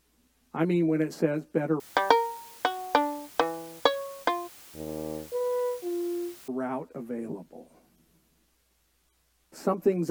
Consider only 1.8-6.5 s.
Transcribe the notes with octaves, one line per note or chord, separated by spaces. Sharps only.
G3
A#4
F#4
D4
E3
C#5
F4
D#2
B4
F4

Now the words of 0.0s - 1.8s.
I mean when it says better